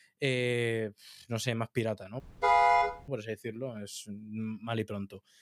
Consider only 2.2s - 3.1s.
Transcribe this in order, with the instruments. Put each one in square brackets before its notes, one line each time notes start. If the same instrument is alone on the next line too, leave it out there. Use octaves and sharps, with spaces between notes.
[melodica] G#4 B4 F5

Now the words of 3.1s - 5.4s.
Por así decirlo, es mal y pronto.